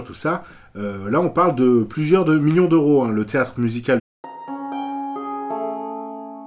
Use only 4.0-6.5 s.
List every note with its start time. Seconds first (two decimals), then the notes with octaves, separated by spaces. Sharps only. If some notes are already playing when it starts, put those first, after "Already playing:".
4.24 A#5
4.48 C#4
4.72 G5
5.16 G#4
5.50 A3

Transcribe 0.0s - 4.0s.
tout ça. Euh, là, on parle de plusieurs de millions d'euros. hein. Le théâtre musical